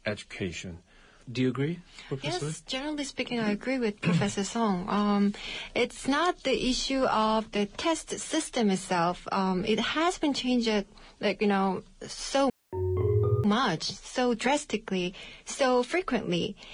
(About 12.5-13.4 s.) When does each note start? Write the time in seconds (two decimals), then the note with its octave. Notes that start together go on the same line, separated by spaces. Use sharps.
12.73 F#2
12.97 A2
13.01 G#2
13.24 B2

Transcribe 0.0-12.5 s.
education. Do you agree, Professor? Yes, generally speaking, I agree with Professor Song. Um, it's not the issue of the test system itself. Um, it has been changed, uh, like you know, so